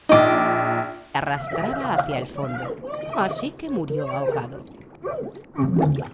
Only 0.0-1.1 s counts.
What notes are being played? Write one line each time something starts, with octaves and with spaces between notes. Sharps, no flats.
A#1 D#4 D#5 D6